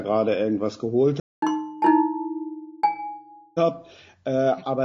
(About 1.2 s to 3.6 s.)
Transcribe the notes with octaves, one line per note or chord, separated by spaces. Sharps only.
D#4 C6
D#4 E4 A5
G#5